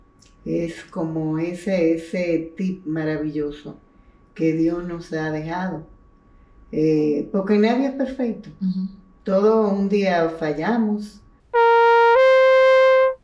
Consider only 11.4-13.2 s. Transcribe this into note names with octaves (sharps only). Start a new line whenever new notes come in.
A#4
C5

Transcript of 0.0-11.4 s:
es como ese, ese tip maravilloso que Dios nos ha dejado. Eh, porque nadie es perfecto. Todo un día fallamos,